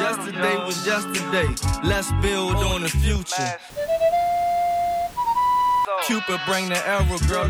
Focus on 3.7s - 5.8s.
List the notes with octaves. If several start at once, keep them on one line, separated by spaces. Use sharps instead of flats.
D5
E5
E5
F5
B5
A#5
B5